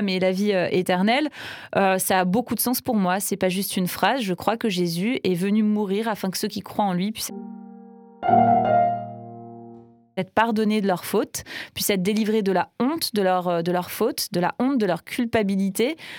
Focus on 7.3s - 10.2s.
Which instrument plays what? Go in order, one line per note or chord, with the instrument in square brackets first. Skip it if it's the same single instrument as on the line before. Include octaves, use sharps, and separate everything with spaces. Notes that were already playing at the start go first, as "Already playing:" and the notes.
Already playing: [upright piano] G3 A#3
F5
A#2 G3 A#3 E5 F#5
F5
E5 F#5
D#5 F5